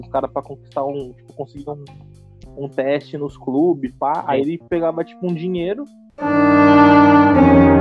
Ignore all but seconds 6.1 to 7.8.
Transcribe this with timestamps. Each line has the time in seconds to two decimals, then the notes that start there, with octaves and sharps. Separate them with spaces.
6.22 G2 D#3 D4
7.35 F2 C3 D#3 C#4